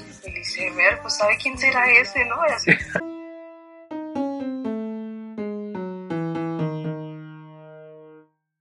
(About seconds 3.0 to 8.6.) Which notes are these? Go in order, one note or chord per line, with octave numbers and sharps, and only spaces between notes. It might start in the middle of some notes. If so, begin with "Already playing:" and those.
Already playing: E4
D#4
C#4
C4
A3
G#3
F#3
E3
E3
D#3
D#3